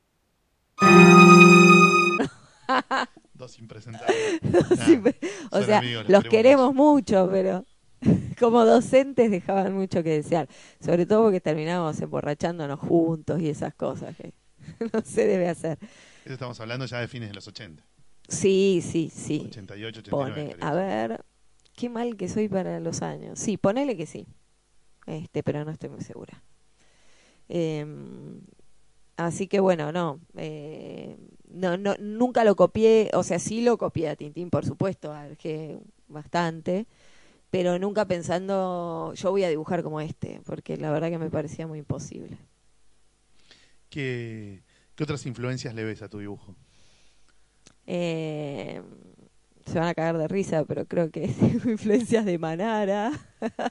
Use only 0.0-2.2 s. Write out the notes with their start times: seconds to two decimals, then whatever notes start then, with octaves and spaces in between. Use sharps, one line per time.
0.82 F3 G3 D#6